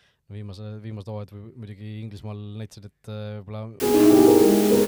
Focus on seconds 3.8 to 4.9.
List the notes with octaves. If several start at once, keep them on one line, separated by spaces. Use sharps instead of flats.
B3 G#4
D#4
E4
B3 G4
G#4
A#4
G#3
B3 A#4